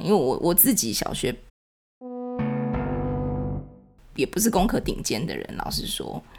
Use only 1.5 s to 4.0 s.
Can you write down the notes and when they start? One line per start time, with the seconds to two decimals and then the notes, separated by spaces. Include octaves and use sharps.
2.03 B3
2.39 C#3 A3
2.73 G1 C2